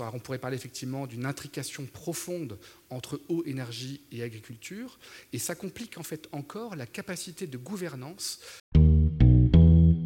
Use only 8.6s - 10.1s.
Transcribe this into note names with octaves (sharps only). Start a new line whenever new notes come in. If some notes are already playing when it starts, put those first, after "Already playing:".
D#2
B1
E2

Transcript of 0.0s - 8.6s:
On pourrait parler effectivement d'une intrication profonde entre eau, énergie et agriculture. Et ça complique en fait encore la capacité de gouvernance